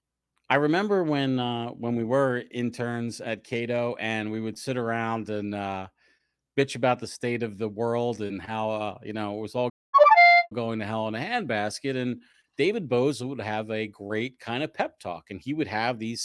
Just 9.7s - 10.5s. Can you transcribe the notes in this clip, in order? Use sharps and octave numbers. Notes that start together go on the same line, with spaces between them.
C#6
D5
D6
A5
F5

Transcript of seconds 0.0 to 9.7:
I remember when uh, when we were interns at Cato and we would sit around and uh, bitch about the state of the world and how uh, you know it was all